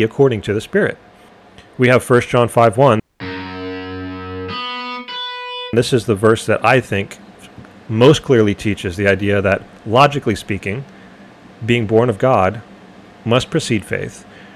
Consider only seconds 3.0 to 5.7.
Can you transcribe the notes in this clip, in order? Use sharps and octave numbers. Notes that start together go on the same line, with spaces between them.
F#2
B3
B4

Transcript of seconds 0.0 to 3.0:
according to the Spirit. We have 1 John 5 1.